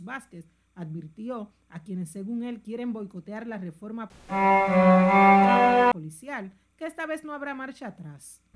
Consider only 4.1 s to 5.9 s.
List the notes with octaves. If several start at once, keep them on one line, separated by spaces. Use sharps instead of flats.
G3
F#3
G3
B3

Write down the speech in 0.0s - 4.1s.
Vázquez, advirtió a quienes según él quieren boicotear la reforma